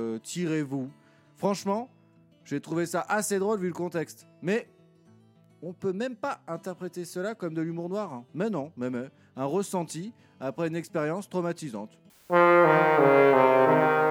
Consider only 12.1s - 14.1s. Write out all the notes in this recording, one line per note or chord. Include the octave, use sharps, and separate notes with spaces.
F3
D#3
C#3
C3
D#3